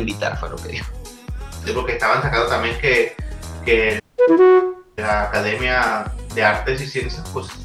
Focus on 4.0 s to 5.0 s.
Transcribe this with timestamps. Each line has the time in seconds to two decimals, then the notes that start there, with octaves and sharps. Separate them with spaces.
4.19 B4
4.29 E4
4.38 F#4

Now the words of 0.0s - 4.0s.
invitar, fue lo que dijo. Sí, porque estaban sacando también que, que